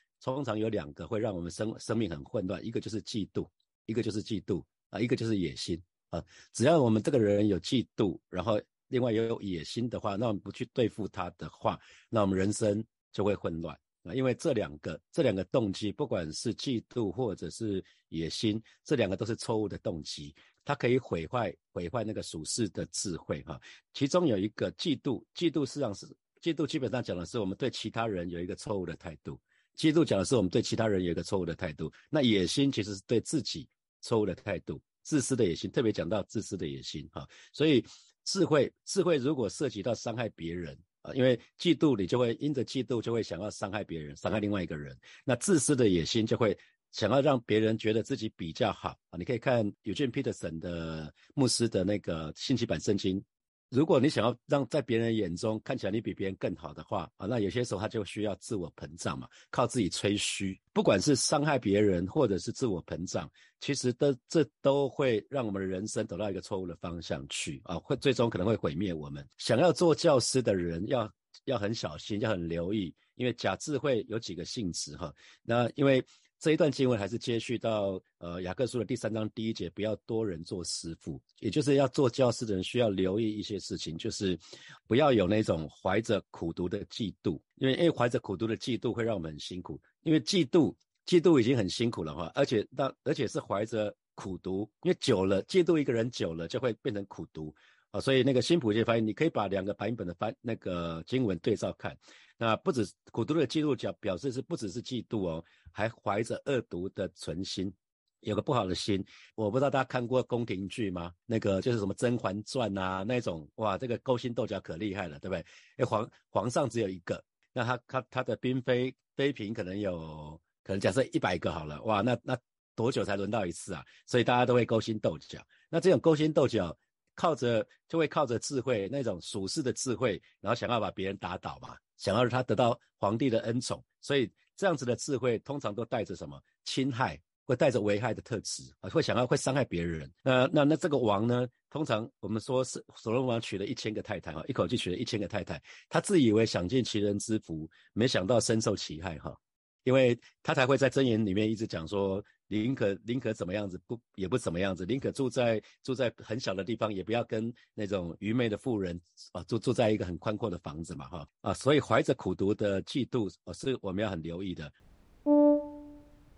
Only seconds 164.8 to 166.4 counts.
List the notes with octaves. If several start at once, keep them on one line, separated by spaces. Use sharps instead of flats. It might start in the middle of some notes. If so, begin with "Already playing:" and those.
D4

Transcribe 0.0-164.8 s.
通常有两个会让我们生生命很混乱，一个就是嫉妒，一个就是嫉妒啊，一个就是野心。啊，只要我们这个人有嫉妒，然后另外也有野心的话，那我们不去对付他的话，那我们人生就会混乱啊。因为这两个这两个动机，不管是嫉妒或者是野心，这两个都是错误的动机，它可以毁坏毁坏那个属世的智慧哈。其中有一个嫉妒，嫉妒实际上是嫉妒，基本上讲的是我们对其他人有一个错误的态度，嫉妒讲的是我们对其他人有一个错误的态度。那野心其实是对自己错误的态度。自私的野心，特别讲到自私的野心哈，所以智慧智慧如果涉及到伤害别人啊，因为嫉妒你就会因着嫉妒就会想要伤害别人，伤害另外一个人，那自私的野心就会想要让别人觉得自己比较好啊。你可以看有卷 Peterson 的牧师的那个信息版圣经。如果你想要让在别人眼中看起来你比别人更好的话啊，那有些时候他就需要自我膨胀嘛，靠自己吹嘘，不管是伤害别人或者是自我膨胀，其实都这都会让我们的人生走到一个错误的方向去啊，会最终可能会毁灭我们。想要做教师的人要要很小心，要很留意，因为假智慧有几个性质哈，那因为。这一段经文还是接续到呃雅各书的第三章第一节，不要多人做师傅，也就是要做教师的人需要留意一些事情，就是不要有那种怀着苦读的嫉妒，因为因为怀着苦读的嫉妒会让我们很辛苦，因为嫉妒嫉妒已经很辛苦了哈，而且那而且是怀着苦读，因为久了嫉妒一个人久了就会变成苦读。所以那个新普界发现，你可以把两个版本的翻那个经文对照看，那不止古都的嫉妒表表示是不只是嫉妒哦，还怀着恶毒的存心，有个不好的心。我不知道大家看过宫廷剧吗？那个就是什么《甄嬛传》啊那种，哇，这个勾心斗角可厉害了，对不对？哎，皇皇上只有一个，那他他他的嫔妃妃嫔可能有，可能假设一百个好了，哇，那那多久才轮到一次啊？所以大家都会勾心斗角。那这种勾心斗角。靠着就会靠着智慧那种属世的智慧，然后想要把别人打倒嘛，想要让他得到皇帝的恩宠，所以这样子的智慧通常都带着什么侵害，会带着危害的特质啊，会想要会伤害别人。那那那这个王呢，通常我们说是所罗王娶了一千个太太哈，一口气娶了一千个太太，他自以为享尽其人之福，没想到深受其害哈。因为他才会在箴言里面一直讲说，宁可宁可怎么样子，不也不怎么样子，宁可住在住在很小的地方，也不要跟那种愚昧的富人啊住住在一个很宽阔的房子嘛，哈啊，所以怀着苦读的嫉妒，哦是我们要很留意的。